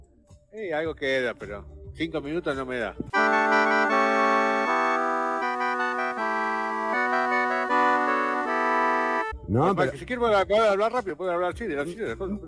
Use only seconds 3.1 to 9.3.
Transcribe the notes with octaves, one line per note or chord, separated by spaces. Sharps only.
A3 D4 G4 G5 B5
A5 C#6
G5 B5
C#6
G5 B5
A3 C#4 G4 A5 C#6
B3 E4 G4
B3 F#4 G5 B5
G5 B5
F#5 A5
E5 G5
A3 E4 G4 E5 G5
B3 F#4 D5 F#5
E5 G5
D5 F#5
C#5 E5
B3 D4 F#4 B4 D5
A4 C#5
B3 E4 G4 A4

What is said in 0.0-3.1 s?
Sí, algo queda, pero cinco minutos no me da.